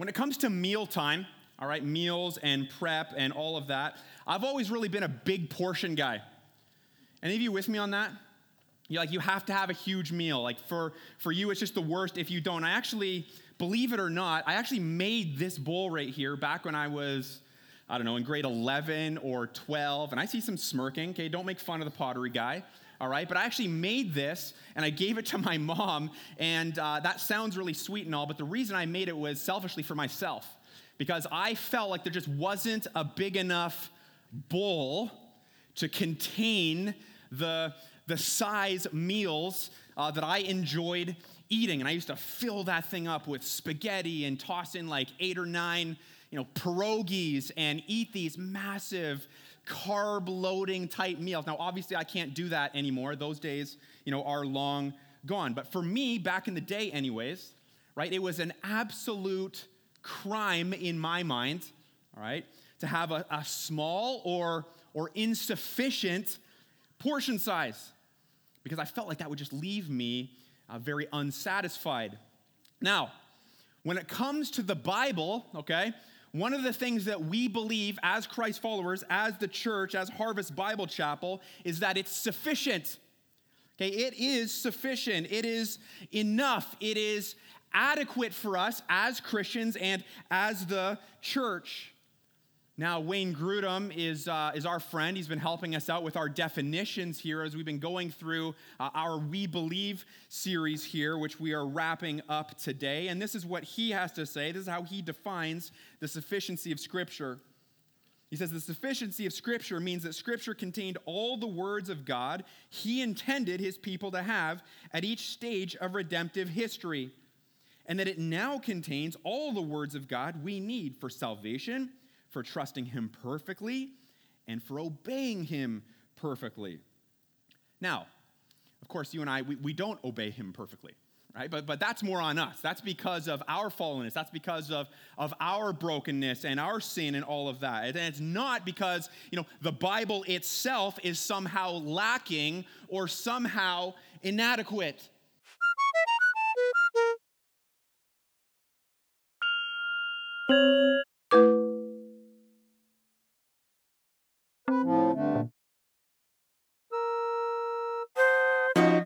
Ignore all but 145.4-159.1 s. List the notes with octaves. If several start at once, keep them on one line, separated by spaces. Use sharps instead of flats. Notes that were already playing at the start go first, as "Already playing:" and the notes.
F6
C#6
E5
A#5
F#6
A5
B4
F6
A#4
F6 F7
C4 C#5 G#6 F7 F#7
A3 E4 B4 D6
C4 B4
A2 F3
G2 D3 A3
A#2
A#4 E6
C5 F#5 A5 D#6
F3 C#4 D#4 F#4 D#5 B5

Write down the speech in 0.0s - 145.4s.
when it comes to mealtime, all right, meals and prep and all of that, I've always really been a big portion guy. Any of you with me on that? You like you have to have a huge meal. Like for for you, it's just the worst if you don't. I actually, believe it or not, I actually made this bowl right here back when I was, I don't know, in grade 11 or 12. And I see some smirking. Okay, don't make fun of the pottery guy. All right, but I actually made this and I gave it to my mom, and uh, that sounds really sweet and all. But the reason I made it was selfishly for myself because I felt like there just wasn't a big enough bowl to contain the, the size meals uh, that I enjoyed eating. And I used to fill that thing up with spaghetti and toss in like eight or nine, you know, pierogies and eat these massive carb loading type meals. Now, obviously, I can't do that anymore. Those days, you know, are long gone. But for me, back in the day, anyways, right, it was an absolute crime in my mind, all right, to have a, a small or, or insufficient portion size because I felt like that would just leave me uh, very unsatisfied. Now, when it comes to the Bible, okay, one of the things that we believe as Christ followers, as the church, as Harvest Bible Chapel, is that it's sufficient. Okay, it is sufficient. It is enough. It is adequate for us as Christians and as the church. Now, Wayne Grudem is, uh, is our friend. He's been helping us out with our definitions here as we've been going through uh, our We Believe series here, which we are wrapping up today. And this is what he has to say. This is how he defines the sufficiency of Scripture. He says the sufficiency of Scripture means that Scripture contained all the words of God he intended his people to have at each stage of redemptive history, and that it now contains all the words of God we need for salvation for trusting Him perfectly, and for obeying Him perfectly. Now, of course, you and I, we, we don't obey Him perfectly. Right? But, but that's more on us. That's because of our fallenness. That's because of, of our brokenness and our sin and all of that. And it's not because, you know, the Bible itself is somehow lacking or somehow inadequate.